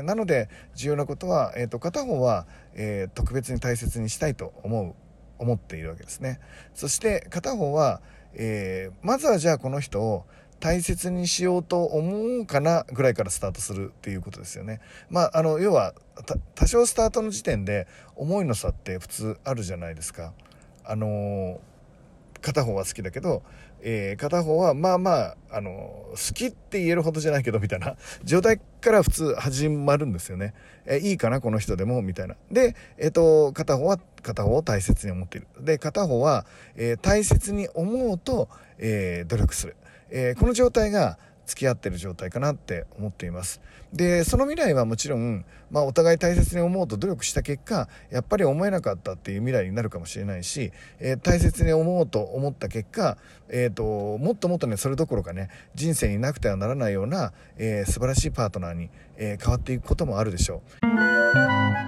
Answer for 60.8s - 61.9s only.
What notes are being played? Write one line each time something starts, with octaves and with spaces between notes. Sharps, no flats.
A3 A#3
F4 B4 F#6
D5
C3 C4 D5
G#2 B5
G#5